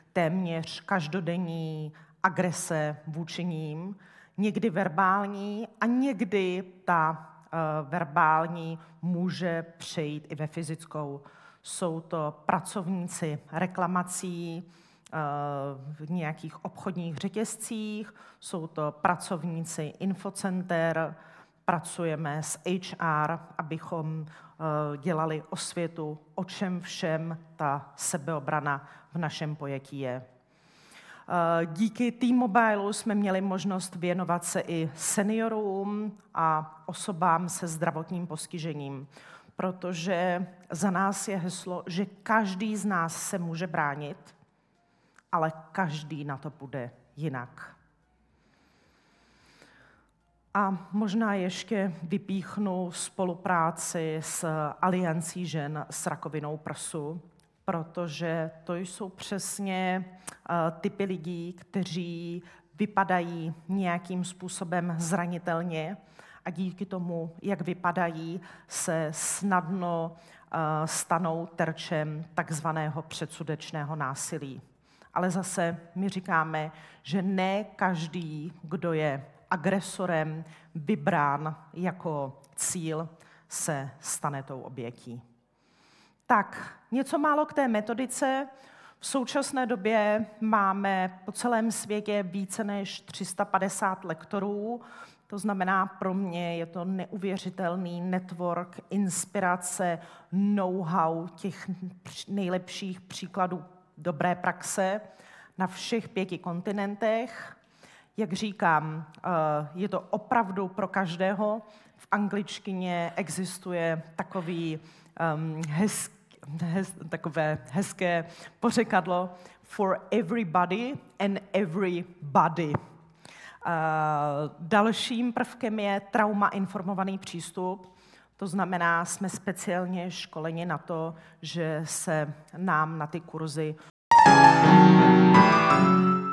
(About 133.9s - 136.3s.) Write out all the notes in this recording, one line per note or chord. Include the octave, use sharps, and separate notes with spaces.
A#5
A5
C#3 E3 G3 G#5
A5
C3 D#3 F#3
C3 D#3 F#3
A2 E3 G3 B5
D6
C#3 F#3 E6